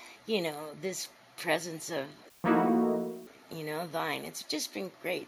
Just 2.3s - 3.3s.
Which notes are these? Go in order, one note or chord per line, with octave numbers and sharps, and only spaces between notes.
F3 A3 A#3 D#4 E4 F#4